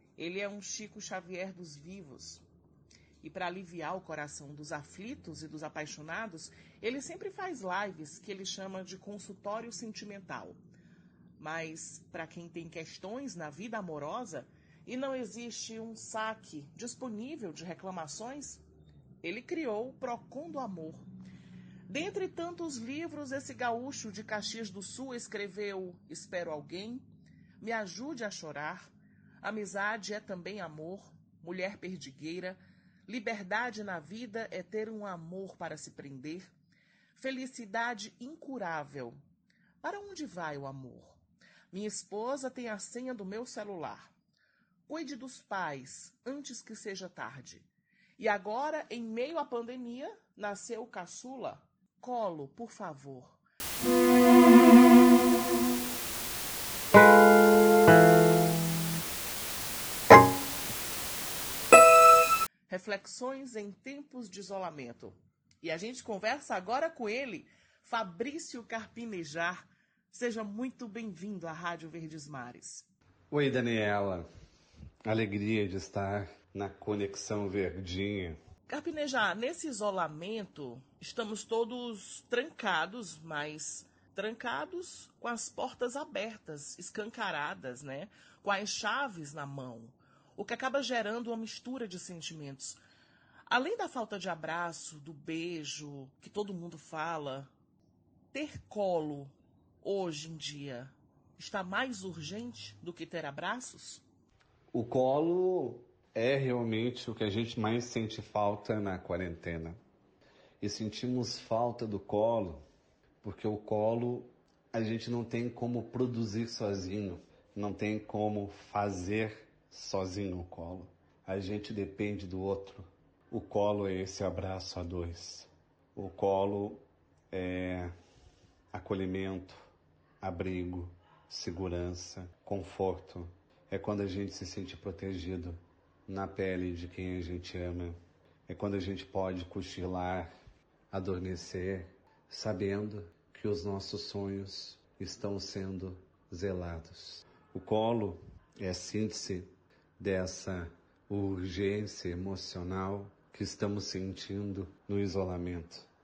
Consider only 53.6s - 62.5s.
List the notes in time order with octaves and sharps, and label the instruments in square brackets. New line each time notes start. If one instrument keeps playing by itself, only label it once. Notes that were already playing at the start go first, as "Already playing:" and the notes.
[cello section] B3 F4
[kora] G#3 B4 [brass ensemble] F4 A4 F5
[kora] E3
[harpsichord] F#2 D#4 G#4 C6
[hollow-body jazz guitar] B4 E5 [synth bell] E6 D#7 E7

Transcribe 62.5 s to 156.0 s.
Reflexões em tempos de isolamento. E a gente conversa agora com ele, Fabrício Carpinejar. Seja muito bem-vindo à Rádio Verdes Mares. Oi, Daniela. Alegria de estar na Conexão Verdinha. Carpinejar, nesse isolamento, estamos todos trancados, mas trancados com as portas abertas, escancaradas, né? Com as chaves na mão, o que acaba gerando uma mistura de sentimentos. Além da falta de abraço, do beijo, que todo mundo fala, ter colo hoje em dia está mais urgente do que ter abraços? O colo é realmente o que a gente mais sente falta na quarentena. E sentimos falta do colo porque o colo a gente não tem como produzir sozinho, não tem como fazer sozinho o colo. A gente depende do outro. O colo é esse abraço a dois. O colo é acolhimento, abrigo, segurança, conforto. É quando a gente se sente protegido na pele de quem a gente ama. É quando a gente pode cochilar, adormecer sabendo que os nossos sonhos estão sendo zelados. O colo é a síntese dessa urgência emocional que estamos sentindo no isolamento.